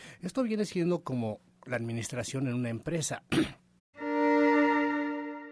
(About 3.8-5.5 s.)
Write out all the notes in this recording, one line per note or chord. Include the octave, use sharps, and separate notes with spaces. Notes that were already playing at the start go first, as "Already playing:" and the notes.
D4 A#4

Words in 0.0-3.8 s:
Esto viene siendo como la administración en una empresa.